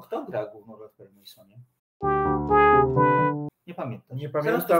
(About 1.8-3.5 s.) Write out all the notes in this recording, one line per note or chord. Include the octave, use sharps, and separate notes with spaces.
D2 G4
D2
D2 G#4
C3
D3 B4
D3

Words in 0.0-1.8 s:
Kto gra główną rolę w Permisonie?